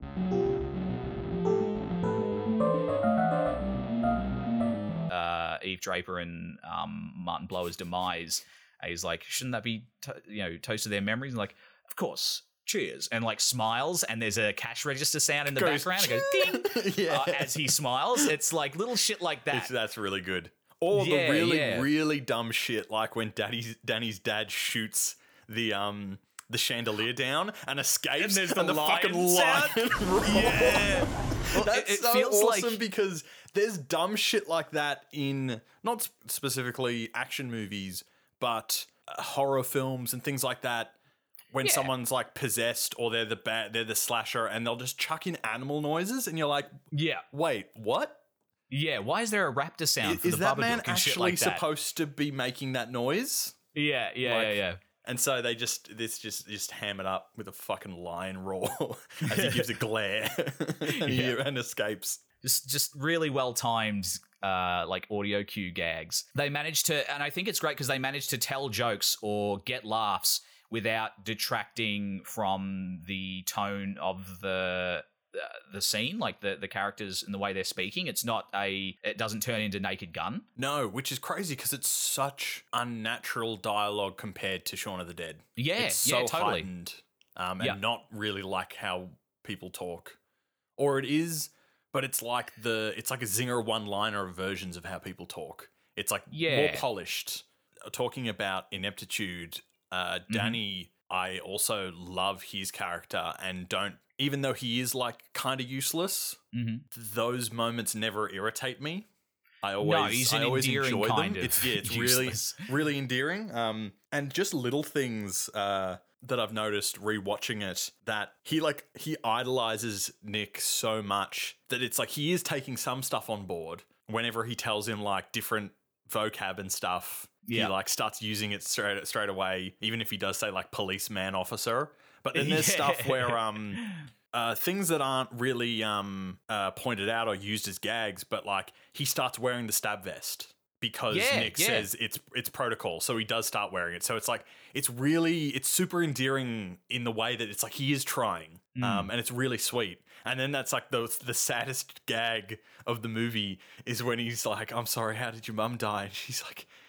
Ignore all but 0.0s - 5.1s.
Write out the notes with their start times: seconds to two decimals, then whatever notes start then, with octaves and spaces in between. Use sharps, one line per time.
0.02 C#2
0.16 F#3
0.31 B2 F4 G4
0.45 C#2
0.60 C#2
0.74 F#3
0.89 B2
1.03 C#2
1.16 A1
1.31 F3
1.45 A2 G4 A4
1.60 G#3
1.75 A1
1.89 F3
2.03 A2 A4 B4
2.18 G#3
2.32 G#2
2.46 A3
2.60 E3 C5 D5
2.74 D4
2.88 G#2 C#5 D#5
3.03 A3 D#5 F5
3.17 E3 E5 F#5
3.31 D4 C5 D5
3.39 D#5
3.46 B1 D5 E5
3.61 G3
3.74 B2
3.89 A#3
4.03 B1 D#5 F5
4.18 G3
4.31 B2
4.46 A#3
4.60 G#2 D5 E5
4.74 G#3
4.89 E3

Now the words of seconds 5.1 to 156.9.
uh, Eve Draper and um Martin Blower's demise. And He's like, shouldn't that be to- you know toast to their memories? And like, of course. Cheers and like smiles, and there's a cash register sound in the Goes, background. It goes ding Yeah. uh, as he smiles. It's like little shit like that. It's, that's really good. Or Yeah, the really, yeah. really dumb shit, like when Daddy's Danny's dad shoots the um the chandelier down and escapes, And there's the lion fucking lion. yeah, Well, That's it, it so feels awesome like because there's dumb shit like that in not specifically action movies, but uh, horror films and things like that. When Yeah. someone's like possessed or they're the bad, they're the slasher, and they'll just chuck in animal noises, and you're like, yeah, wait, what? yeah. Why is there a raptor sound Is, for is the that man actually like that? supposed to be making that noise? Yeah, yeah, Like- yeah, yeah. And so they just this just just ham it up with a fucking lion roar as he gives a glare and, he- and escapes. Just, just really well timed, uh, like audio cue gags. They managed to, and I think it's great because they managed to tell jokes or get laughs without detracting from the tone of the uh, the scene, like the the characters and the way they're speaking. It's not a, it doesn't turn into Naked Gun. No, which is crazy because it's such unnatural dialogue compared to Shaun of the Dead. Yeah, it's so yeah, totally. heightened, um, and Yeah. not really like how people talk, or it is, but it's like the it's like a zinger one-liner of versions of how people talk. It's like yeah. more polished. Talking about ineptitude, uh, Mm-hmm. Danny, I also love his character and don't. Even though he is like kind of useless, Mhm. those moments never irritate me. I always, he's I always enjoy them. It's yeah, it's really, really endearing. Um, and just little things uh, that I've noticed rewatching it that he like he idolizes Nick so much that it's like he is taking some stuff on board whenever he tells him like different vocab and stuff. Yeah. He like starts using it straight straight away, even if he does say like policeman officer. But then there's stuff where um uh, things that aren't really um, uh, pointed out or used as gags, but like he starts wearing the stab vest because Yeah, Nick yeah. says it's it's protocol, so he does start wearing it. So it's like it's really it's super endearing in the way that it's like he is trying, Mm. um, and it's really sweet. And then that's like the the saddest gag of the movie is when he's like, "I'm sorry, how did your mum die?" And she's like.